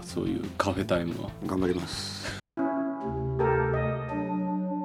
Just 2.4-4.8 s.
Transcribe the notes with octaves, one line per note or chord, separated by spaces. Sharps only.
C#4 E4
D2 C3
G4 A4 A#4
D#5
F#3 D4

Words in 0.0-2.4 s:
そういうカフェタイムは。頑張ります。